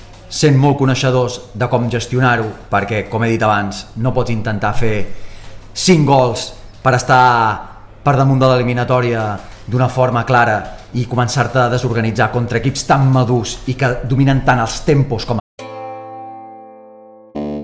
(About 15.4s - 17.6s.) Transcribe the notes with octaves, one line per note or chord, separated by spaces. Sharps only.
A2 C4
D2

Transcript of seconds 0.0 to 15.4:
sent molt coneixedors de com gestionar-ho, perquè, com he dit abans, no pots intentar fer 5 gols per estar per damunt de l'eliminatòria d'una forma clara i començar-te a desorganitzar contra equips tan madurs i que dominen tant els tempos com